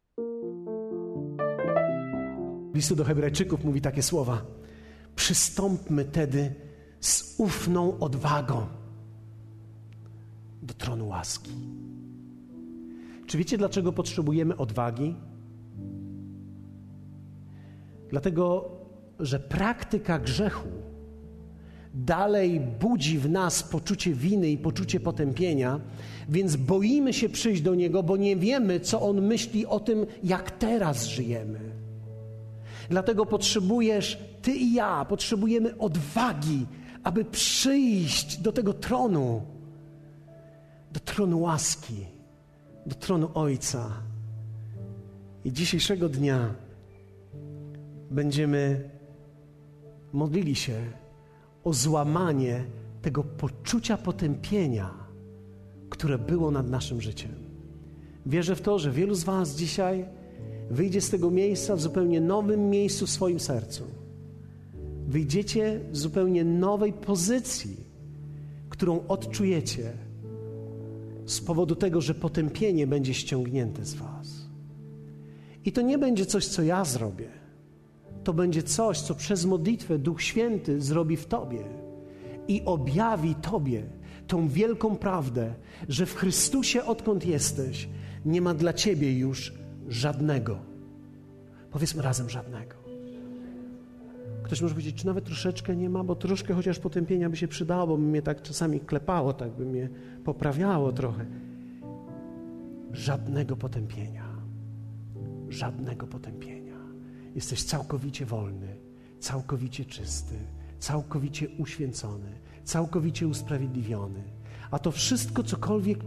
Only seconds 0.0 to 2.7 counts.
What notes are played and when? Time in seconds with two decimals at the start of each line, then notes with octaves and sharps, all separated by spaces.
0.18 A#3
0.42 F3
0.66 A3
0.91 F3
1.15 D3
1.39 A3 D5
1.59 C5
1.64 E3 D5
1.76 E5
1.88 C3
2.13 C2
2.38 F3